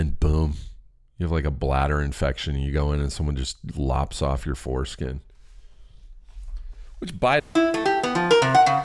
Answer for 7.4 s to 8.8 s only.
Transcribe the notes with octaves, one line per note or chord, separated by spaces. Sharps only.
E4
A3
G4
B3
F3
A#4
C3
F#5
C#3